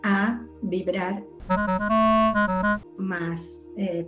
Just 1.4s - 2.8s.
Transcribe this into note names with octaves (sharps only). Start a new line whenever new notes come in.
F#3
G#3
F#3
G#3
A3
G#3
F#3
G#3